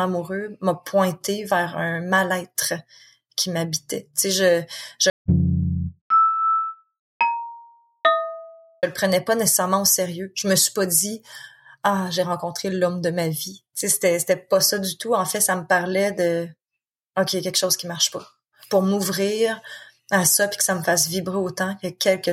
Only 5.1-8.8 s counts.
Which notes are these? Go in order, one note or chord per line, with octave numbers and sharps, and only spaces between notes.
F2 C#3 F3 G3
E6
A#5
E5 D#6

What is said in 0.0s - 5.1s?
amoureux m'a pointé vers un mal-être qui m'habitait. Tu sais, je je